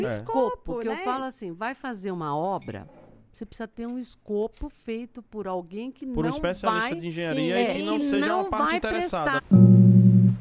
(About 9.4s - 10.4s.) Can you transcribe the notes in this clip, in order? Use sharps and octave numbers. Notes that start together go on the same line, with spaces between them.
A#2 F#3 G3